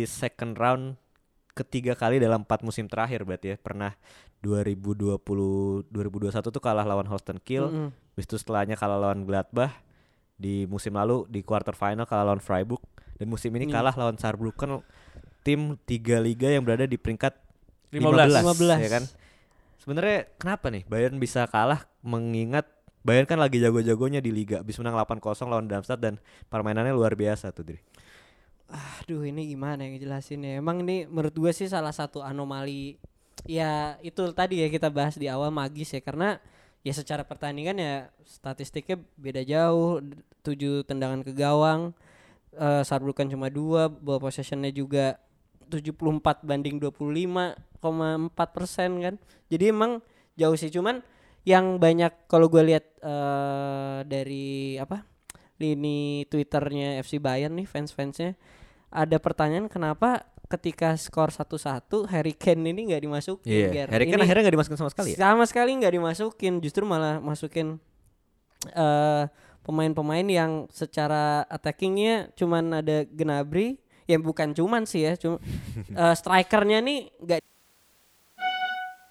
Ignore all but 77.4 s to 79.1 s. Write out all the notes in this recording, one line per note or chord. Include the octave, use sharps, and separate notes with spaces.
F#5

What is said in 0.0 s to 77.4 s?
second round ketiga kali dalam empat musim terakhir berarti ya. Pernah 2020 2021 tuh kalah lawan Holstein Kiel. Mm-mm. Habis itu setelahnya kalah lawan Gladbach di musim lalu di quarter final kalah lawan Freiburg dan musim ini Iya. kalah lawan Saarbrücken tim tiga liga yang berada di peringkat 15. 15. ya kan. Sebenarnya kenapa nih Bayern bisa kalah mengingat Bayern kan lagi jago-jagonya di liga habis menang 8-0 lawan Darmstadt dan permainannya luar biasa tuh Dri. Aduh ini gimana yang jelasin ya Emang ini menurut gue sih salah satu anomali Ya itu tadi ya kita bahas di awal magis ya Karena ya secara pertandingan ya statistiknya beda jauh. 7 tendangan ke gawang eh Saarbrücken cuma dua Ball possessionnya juga 74 banding 25,4 persen kan. Jadi emang jauh sih. Cuman yang banyak kalau gue lihat eh dari apa lini twitternya FC Bayern nih fans-fansnya ada pertanyaan kenapa ketika skor 1-1 Harry Kane ini nggak dimasukin Iya. Ger? Harry Kane Ini akhirnya nggak dimasukin sama sekali ya. sama sekali nggak dimasukin justru malah masukin eh pemain-pemain yang secara attackingnya cuman ada Gnabry yang bukan cuman sih ya cuma eh, strikernya nih nggak